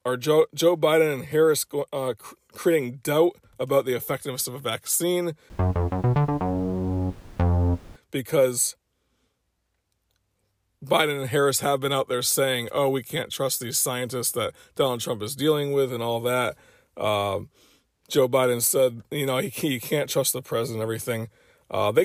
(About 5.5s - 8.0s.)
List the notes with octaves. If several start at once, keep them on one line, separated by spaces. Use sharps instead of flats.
F#2
F2
F#2
B2
D3
D3
F#2
F2